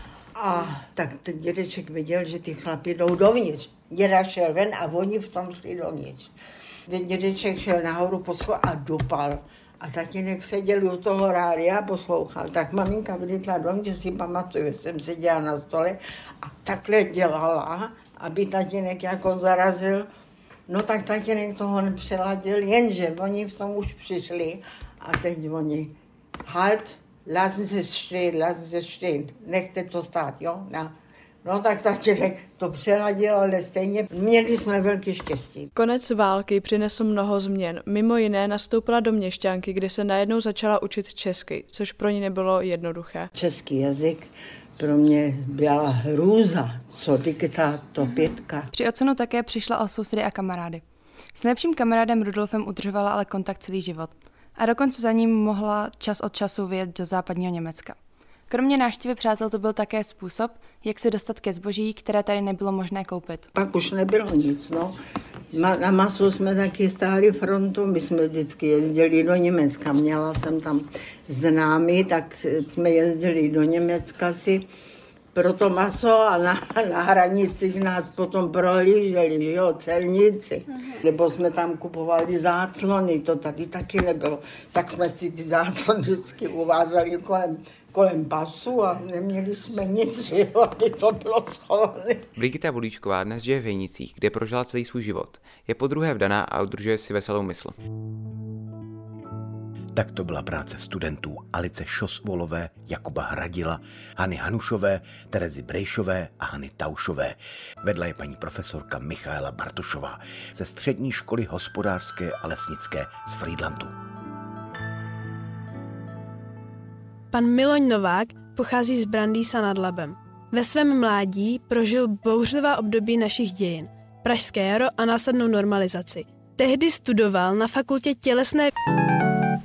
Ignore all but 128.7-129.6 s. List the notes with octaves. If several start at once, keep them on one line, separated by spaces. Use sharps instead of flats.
A#5
C#3 E3 G3 A5
G#5
G5
D3 F#3 A3 F#5
G5